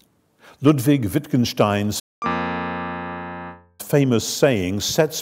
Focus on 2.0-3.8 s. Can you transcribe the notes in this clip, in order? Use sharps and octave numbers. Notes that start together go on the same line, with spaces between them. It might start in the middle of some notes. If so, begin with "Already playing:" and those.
F2 A#3 D6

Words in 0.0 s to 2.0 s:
Ludwig Wittgenstein's